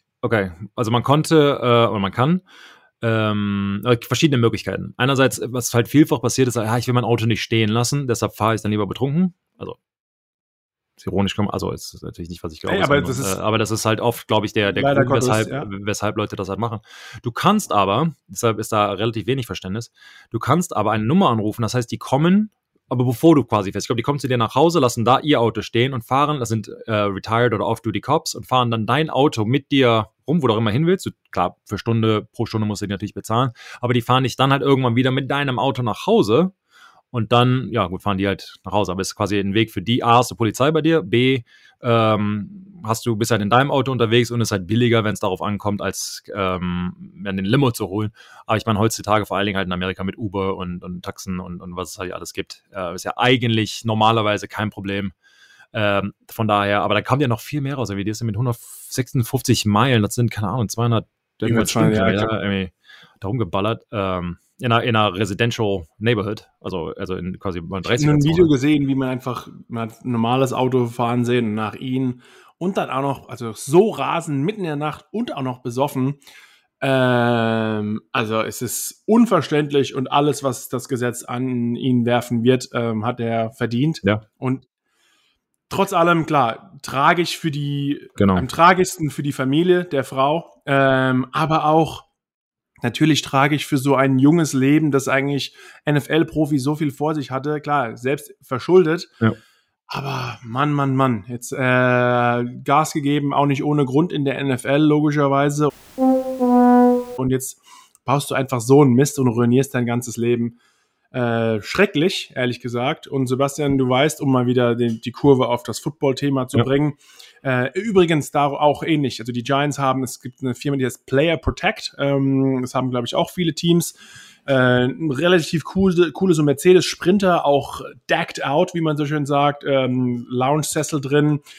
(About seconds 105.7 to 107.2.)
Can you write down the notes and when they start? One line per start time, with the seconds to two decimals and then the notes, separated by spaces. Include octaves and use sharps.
105.99 C4
106.40 B3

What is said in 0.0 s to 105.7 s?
okay, also man konnte, äh, oder man kann, ähm, äh, verschiedene Möglichkeiten. Einerseits, was halt vielfach passiert ist, ja, ich will mein Auto nicht stehen lassen, deshalb fahre ich dann lieber betrunken. Also ironisch kommen, also ist natürlich nicht, was ich glaube, hey, aber, das ist, äh, aber das ist halt oft, glaube ich, der, der Grund, weshalb, ja. weshalb Leute das halt machen. Du kannst aber, deshalb ist da relativ wenig Verständnis, du kannst aber eine Nummer anrufen, das heißt, die kommen, aber bevor du quasi fährst, ich glaube, die kommen zu dir nach Hause, lassen da ihr Auto stehen und fahren, das sind äh, Retired oder Off-Duty Cops und fahren dann dein Auto mit dir rum, wo du auch immer hin willst. Du, klar, für Stunde, pro Stunde musst du die natürlich bezahlen, aber die fahren dich dann halt irgendwann wieder mit deinem Auto nach Hause und dann, ja, gut, fahren die halt nach Hause. Aber es ist quasi ein Weg für die. A, hast du Polizei bei dir. B, ähm, hast du, bist halt in deinem Auto unterwegs und es ist halt billiger, wenn es darauf ankommt, als ähm, den Limo zu holen. Aber ich meine, heutzutage vor allen Dingen halt in Amerika mit Uber und, und Taxen und, und was es halt alles gibt, äh, ist ja eigentlich normalerweise kein Problem. Ähm, von daher, aber da kam ja noch viel mehr raus. Wie die ist mit 156 Meilen, das sind, keine Ahnung, 200 irgendwas Stundenkilometer, irgendwie darum geballert. Ähm, in einer, in einer Residential Neighborhood, also, also in quasi 30 Ich habe ein Video gesehen, wie man einfach man hat ein normales Auto fahren sehen nach ihnen und dann auch noch, also so rasend mitten in der Nacht und auch noch besoffen. Ähm, also es ist unverständlich und alles, was das Gesetz an ihn werfen wird, ähm, hat er verdient. Ja. Und trotz allem, klar, tragisch für die, Genau. am tragischsten für die Familie der Frau, ähm, aber auch natürlich tragisch für so ein junges Leben, das eigentlich NFL-Profi so viel vor sich hatte. Klar, selbst verschuldet. Ja. Aber Mann, Mann, Mann, jetzt äh, Gas gegeben, auch nicht ohne Grund in der NFL logischerweise.